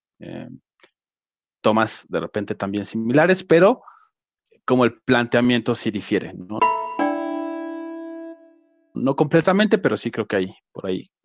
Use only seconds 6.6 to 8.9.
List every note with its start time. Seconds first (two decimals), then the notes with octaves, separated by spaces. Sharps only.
6.62 A4 E5 A#5 B5
6.99 D4 E4 D5 G5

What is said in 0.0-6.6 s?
eh, tomas de repente también similares, pero como el planteamiento sí difiere, ¿no?